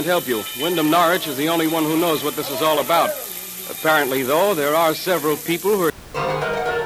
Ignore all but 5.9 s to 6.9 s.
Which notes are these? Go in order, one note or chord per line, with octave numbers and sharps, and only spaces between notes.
D#3 G3 A#3 B3 B4 C5
G#4 F#5
G3 A#4 B4 D#5
D#5 F#5
F#3 A3 A#4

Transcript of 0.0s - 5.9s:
help you. Wyndham Norwich is the only one who knows what this is all about. Apparently, though, there are several people who are